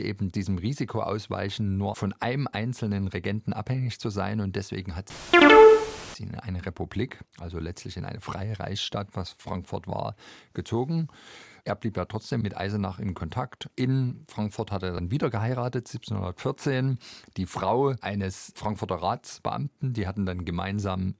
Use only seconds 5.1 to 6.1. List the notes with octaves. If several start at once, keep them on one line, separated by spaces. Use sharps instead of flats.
F4
D4
A4